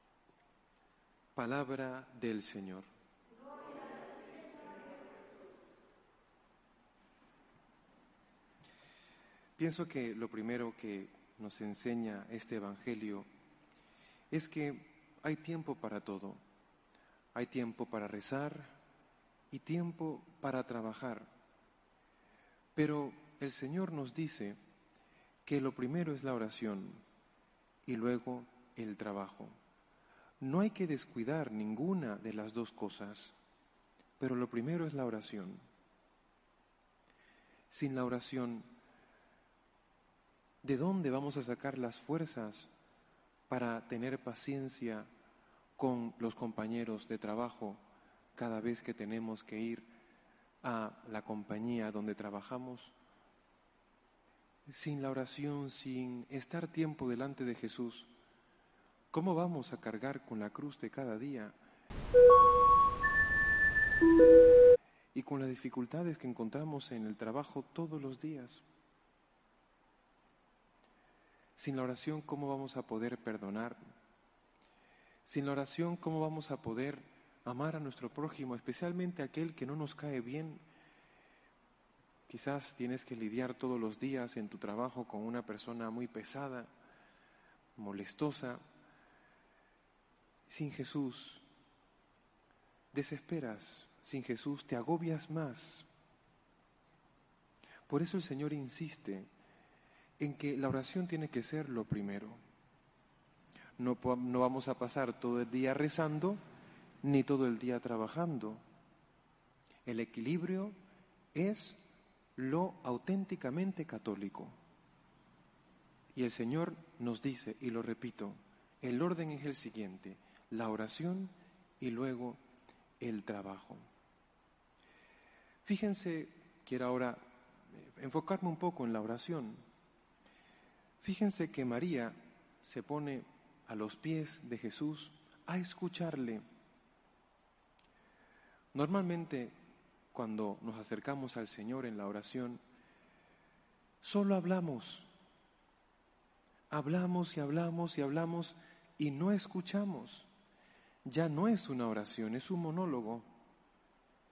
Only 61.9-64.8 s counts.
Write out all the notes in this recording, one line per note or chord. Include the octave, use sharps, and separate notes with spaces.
B4
C#6
A6
E4
B4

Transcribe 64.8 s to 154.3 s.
y con las dificultades que encontramos en el trabajo todos los días? Sin la oración, ¿cómo vamos a poder perdonar? Sin la oración, ¿cómo vamos a poder amar a nuestro prójimo, especialmente aquel que no nos cae bien? Quizás tienes que lidiar todos los días en tu trabajo con una persona muy pesada, molestosa. Sin Jesús, desesperas. Sin Jesús te agobias más. Por eso el Señor insiste en que la oración tiene que ser lo primero. No, no vamos a pasar todo el día rezando ni todo el día trabajando. El equilibrio es lo auténticamente católico. Y el Señor nos dice, y lo repito, el orden es el siguiente, la oración y luego el trabajo. Fíjense, quiero ahora eh, enfocarme un poco en la oración. Fíjense que María se pone a los pies de Jesús a escucharle. Normalmente cuando nos acercamos al Señor en la oración, solo hablamos. Hablamos y hablamos y hablamos y no escuchamos. Ya no es una oración, es un monólogo.